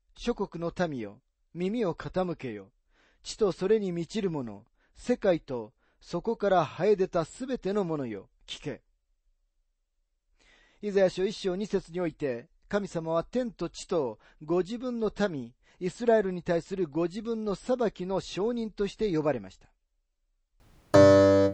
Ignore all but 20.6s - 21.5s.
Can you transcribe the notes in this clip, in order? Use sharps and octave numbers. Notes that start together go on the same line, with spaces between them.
G2